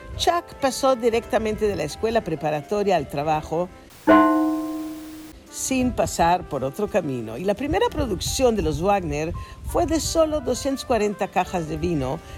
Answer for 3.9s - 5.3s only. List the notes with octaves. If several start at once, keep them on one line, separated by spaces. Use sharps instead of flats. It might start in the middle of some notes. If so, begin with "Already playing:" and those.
D#4 E4 C5 E5 F#5 C6